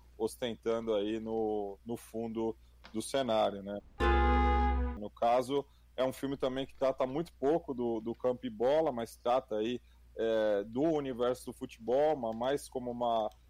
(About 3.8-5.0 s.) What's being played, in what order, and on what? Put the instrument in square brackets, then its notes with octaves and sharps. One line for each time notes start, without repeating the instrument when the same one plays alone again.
[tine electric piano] C2 [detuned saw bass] B3 [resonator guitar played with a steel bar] F4 A4 B4 [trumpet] G#4